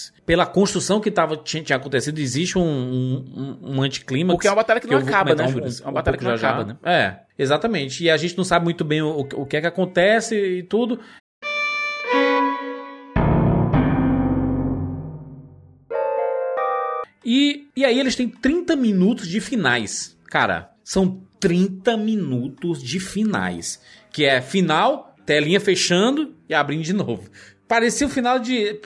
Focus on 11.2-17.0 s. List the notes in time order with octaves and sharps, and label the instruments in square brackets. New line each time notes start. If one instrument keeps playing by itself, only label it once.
[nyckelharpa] D5
C#4 B4
[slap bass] D1 A#1
F#1 D#3 B3 C4
[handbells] A#4 C5 C#5 D#5 A5
A#4 C5 F5
B4 D#5 G5 D6 D#6 A#6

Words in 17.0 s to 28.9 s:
E, e aí eles têm 30 minutos de finais. Cara, são 30 minutos de finais. Que é final, telinha fechando e abrindo de novo. Parecia o final de.